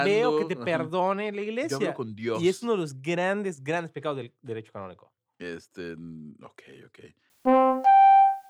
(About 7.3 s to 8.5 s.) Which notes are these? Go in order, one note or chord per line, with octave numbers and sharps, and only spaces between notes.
C4
G5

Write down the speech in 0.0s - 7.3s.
veo que te ajá. perdone la Yo iglesia. hablo con Dios. Y es uno de los grandes, grandes pecados del derecho canónico. Este, mm, ok, ok.